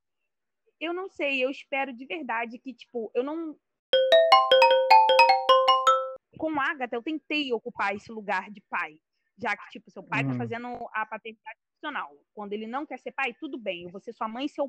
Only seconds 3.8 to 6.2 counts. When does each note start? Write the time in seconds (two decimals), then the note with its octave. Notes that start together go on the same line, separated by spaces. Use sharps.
3.93 C5
4.12 E5
4.32 G5 C6
4.52 C5
4.62 A#5
4.71 C5
4.91 G5 A5
5.09 C5
5.19 A#5
5.29 G5
5.49 C5 C6
5.68 G5 C6
5.87 C5 E6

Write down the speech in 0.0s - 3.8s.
Eu não sei, eu espero de verdade que, tipo, eu não.